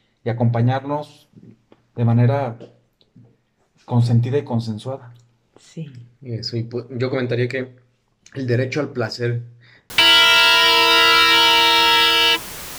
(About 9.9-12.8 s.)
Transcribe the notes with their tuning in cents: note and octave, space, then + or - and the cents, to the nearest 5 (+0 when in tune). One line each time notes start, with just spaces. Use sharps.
E4 +10 A#4 +0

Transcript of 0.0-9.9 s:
y acompañarnos de manera consentida y consensuada. Sí. Eso, y pu- yo comentaría que el derecho al placer,